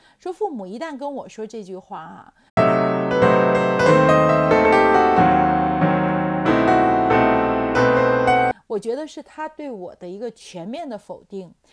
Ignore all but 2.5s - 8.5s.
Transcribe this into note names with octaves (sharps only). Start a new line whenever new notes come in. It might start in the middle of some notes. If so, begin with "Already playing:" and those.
C3 F#3 A3 D#4 E5
B4
C3 F#3 A3 D#4 C5
C5
B4
D#2 D#3 A3 C4 C5
D#5
E5
D#2 D#3 A3 C4 A4
A4
G4
F#4
D#2 D#3 F#3 C4 F#4
D#2 D#3 F#3 C4
C2 B2 A3 C4 D#4 E4
F#4
C2 B2 A3 C4 D#4 A4
B2 A3 C4 D#4 B4
C5
F#5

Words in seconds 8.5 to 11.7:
我觉得是他对我的一个全面的否定。